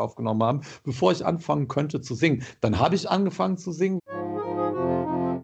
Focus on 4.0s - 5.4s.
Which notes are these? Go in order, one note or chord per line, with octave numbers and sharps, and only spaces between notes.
G#2 F3 C#5
G#4
G#2 F3 A#4
G#4
F2 C3 F3 F#4
F4
F2 C3 F3 D#4
C4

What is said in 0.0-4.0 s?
aufgenommen haben, bevor ich anfangen könnte zu singen. Dann habe ich angefangen zu singen.